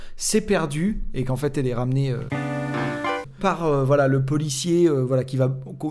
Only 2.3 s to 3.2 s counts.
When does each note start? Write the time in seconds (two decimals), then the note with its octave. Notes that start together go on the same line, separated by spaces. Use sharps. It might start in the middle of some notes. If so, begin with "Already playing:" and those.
2.32 C#3 B3 D4
2.74 C2 A#2
3.04 F4 B4 D5 G5 C6